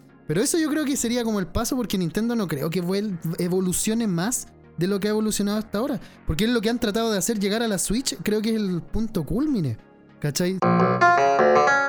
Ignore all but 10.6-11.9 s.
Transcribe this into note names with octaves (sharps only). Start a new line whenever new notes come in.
A#1
B1
F4
C#3
D2
D3
C#4